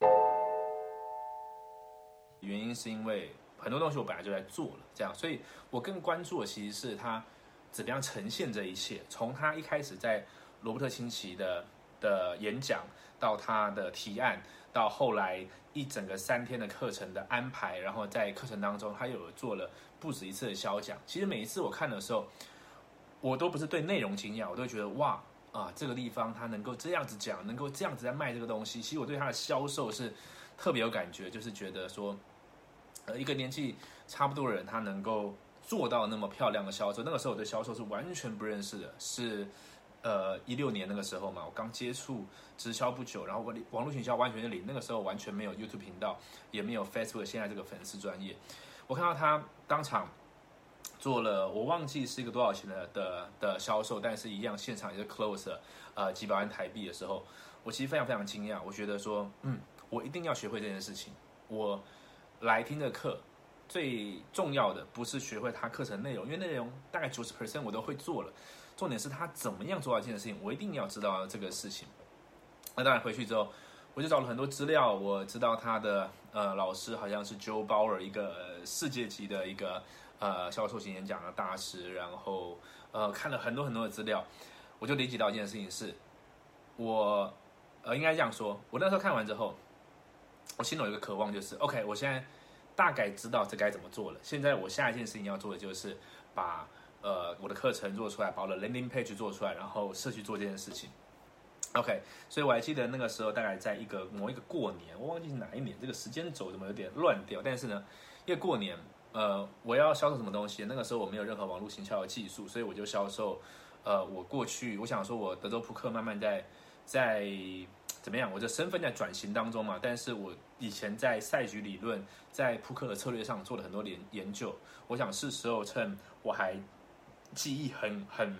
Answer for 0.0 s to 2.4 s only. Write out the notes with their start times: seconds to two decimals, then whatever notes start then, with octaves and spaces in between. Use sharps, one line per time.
0.01 A4 C5 D#5 F#5 A5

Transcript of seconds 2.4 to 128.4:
原因是因为很多东西我本来就在做了，这样，所以我更关注的其实是他。怎么样呈现这一切？从他一开始在罗伯特清崎的的演讲，到他的提案，到后来一整个三天的课程的安排，然后在课程当中，他有做了不止一次的销讲。其实每一次我看的时候，我都不是对内容惊讶，我都觉得哇啊，这个地方他能够这样子讲，能够这样子在卖这个东西。其实我对他的销售是特别有感觉，就是觉得说，呃，一个年纪差不多的人，他能够。做到那么漂亮的销售，那个时候我对销售是完全不认识的，是呃一六年那个时候嘛，我刚接触 直销不久，然后我网络营销完全是零，那个时候完全没有 YouTube 频道，也没有 Facebook 现在这个粉丝专业。我看到他当场 做了，我忘记是一个多少钱的的的销售，但是一样现场也是 close 呃几百万台币的时候，我其实非常非常惊讶，我觉得说嗯，我一定要学会这件事情，我来听的课。最重要的不是学会他课程内容，因为内容大概九十 percent 我都会做了。重点是他怎么样做到这件事情，我一定要知道这个事情。那当然回去之后，我就找了很多资料，我知道他的呃老师好像是 Joe Bauer，一个世界级的一个 呃销售型演讲的大师，然后呃看了很多很多的资料，我就理解到一件事情是，我呃应该这样说，我那时候看完之后，我心里有一个渴望，就是 OK，我现在 大概知道这该怎么做了，现在我下一件事情要做的就是把 呃我的课程做出来，把我的 landing page 做出来，然后社区做这件事情。OK，所以我还记得那个时候，大概在一个某一个过年，我忘记是哪一年，这个时间轴怎么有点乱掉。但是呢，因为过年，呃，我要销售什么东西？那个时候我没有任何网络行销的技术，所以我就销售，呃，我过去我想说，我德州扑克慢慢在在怎么样？我的身份在转型当中嘛。但是我以前在赛局理论，在扑克的策略上做了很多研研究。我想是时候趁我还记忆很很。